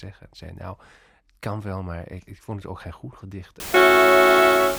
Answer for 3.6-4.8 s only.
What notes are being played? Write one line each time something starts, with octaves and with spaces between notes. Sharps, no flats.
A2 C#4 F#4 E5